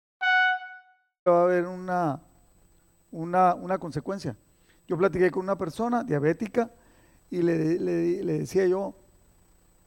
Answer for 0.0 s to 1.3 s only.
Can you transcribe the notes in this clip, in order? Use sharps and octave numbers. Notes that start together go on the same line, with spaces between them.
F#5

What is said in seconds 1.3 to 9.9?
va a haber una, una, consecuencia. Yo platiqué con una persona diabética y le, le, decía yo,